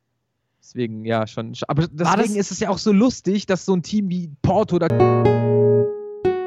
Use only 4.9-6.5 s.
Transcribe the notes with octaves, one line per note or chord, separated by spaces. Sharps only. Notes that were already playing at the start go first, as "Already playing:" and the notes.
Already playing: A#2 G#3
F#4
G#4
F#4